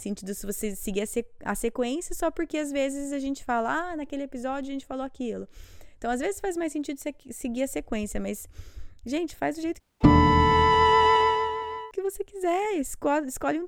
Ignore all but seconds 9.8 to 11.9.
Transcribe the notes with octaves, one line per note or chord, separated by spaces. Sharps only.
E1 D#2 D4 A4 B5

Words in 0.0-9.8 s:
sentido se você seguir a, sequ a, sequência, só porque às vezes a gente fala, ah, naquele episódio a gente falou aquilo. Então, às vezes faz mais sentido seguir a sequência, mas, gente, faz do jeito